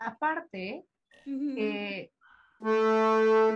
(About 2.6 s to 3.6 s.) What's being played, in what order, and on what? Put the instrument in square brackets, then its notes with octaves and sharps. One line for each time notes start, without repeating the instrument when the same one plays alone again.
[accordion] A3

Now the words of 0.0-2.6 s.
Aparte, eh,